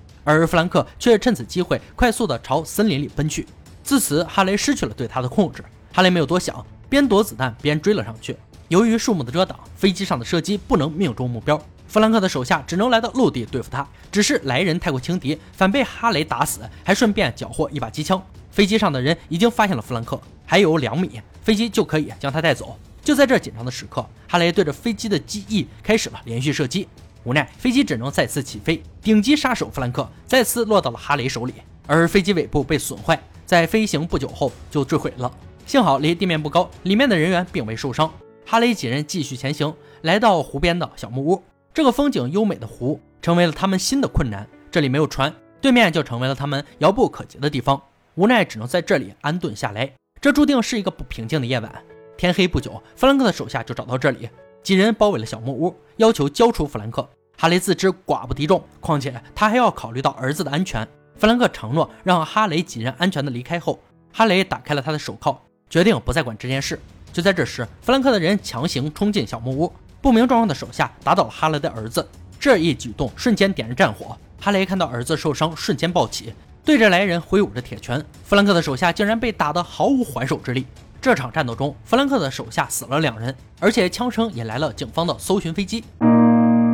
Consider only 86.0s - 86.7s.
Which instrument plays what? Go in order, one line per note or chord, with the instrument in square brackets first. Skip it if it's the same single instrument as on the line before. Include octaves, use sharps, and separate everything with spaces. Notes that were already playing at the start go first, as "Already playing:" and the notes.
[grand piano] A#2 A#3 D#4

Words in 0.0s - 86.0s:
而弗兰克却趁此机会快速地朝森林里奔去。自此，哈雷失去了对他的控制。哈雷没有多想，边躲子弹边追了上去。由于树木的遮挡，飞机上的射击不能命中目标。弗兰克的手下只能来到陆地对付他，只是来人太过轻敌，反被哈雷打死，还顺便缴获一把机枪。飞机上的人已经发现了弗兰克，还有两米，飞机就可以将他带走。就在这紧张的时刻，哈雷对着飞机的机翼开始了连续射击，无奈飞机只能再次起飞。顶级杀手弗兰克再次落到了哈雷手里，而飞机尾部被损坏，在飞行不久后就坠毁了。幸好离地面不高，里面的人员并未受伤。哈雷几人继续前行，来到湖边的小木屋。这个风景优美的湖成为了他们新的困难。这里没有船，对面就成为了他们遥不可及的地方。无奈只能在这里安顿下来。这注定是一个不平静的夜晚。天黑不久，弗兰克的手下就找到这里，几人包围了小木屋，要求交出弗兰克。哈雷自知寡不敌众，况且他还要考虑到儿子的安全。弗兰克承诺让哈雷几人安全的离开后，哈雷打开了他的手铐，决定不再管这件事。就在这时，弗兰克的人强行冲进小木屋。不明状况的手下打倒了哈雷的儿子，这一举动瞬间点燃战火。哈雷看到儿子受伤，瞬间暴起，对着来人挥舞着铁拳。弗兰克的手下竟然被打得毫无还手之力。这场战斗中，弗兰克的手下死了两人，而且枪声引来了警方的搜寻飞机。